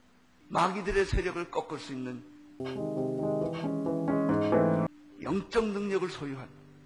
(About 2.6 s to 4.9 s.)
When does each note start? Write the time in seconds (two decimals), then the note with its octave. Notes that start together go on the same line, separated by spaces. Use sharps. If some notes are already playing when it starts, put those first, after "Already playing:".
Already playing: C3
2.76 D#3 G#3
2.97 C3
3.19 D#3 G#3
3.41 E3
3.63 G#3 C#4
3.86 E3
4.08 G#3 C#4
4.29 G#2
4.52 E3 A3 C4 E4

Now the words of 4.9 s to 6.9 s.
영적 능력을 소유한